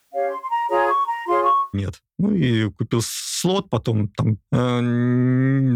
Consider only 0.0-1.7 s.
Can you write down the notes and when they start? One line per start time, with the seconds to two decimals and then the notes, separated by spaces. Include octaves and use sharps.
0.12 C#4 G4 C#5 F5
0.31 C6
0.42 C6
0.51 A#5
0.69 F4 G#4 C#5 A#5
0.88 C#6
1.08 A#5
1.27 F4 G#4 C#5 C6
1.45 C#6